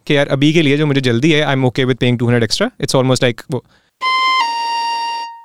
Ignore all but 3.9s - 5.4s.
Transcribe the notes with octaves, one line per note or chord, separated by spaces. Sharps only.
C6
A#5